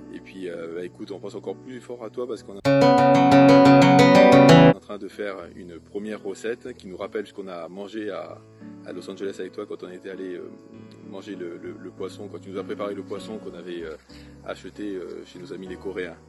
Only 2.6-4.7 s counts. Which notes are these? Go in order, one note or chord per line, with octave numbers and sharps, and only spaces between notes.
C#3
B3
C#3
F#3
C#3
B3
C#3
F#3
B3
G3
C#3
E3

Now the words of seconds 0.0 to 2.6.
et puis euh, bah, écoute, on pense encore plus fort à toi parce qu'on est